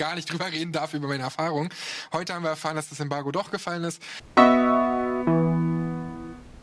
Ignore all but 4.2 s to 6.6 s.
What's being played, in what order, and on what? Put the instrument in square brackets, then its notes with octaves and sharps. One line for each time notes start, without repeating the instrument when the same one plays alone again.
[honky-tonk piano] B3 C#6 [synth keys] F#4 D#5 E5
[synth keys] E3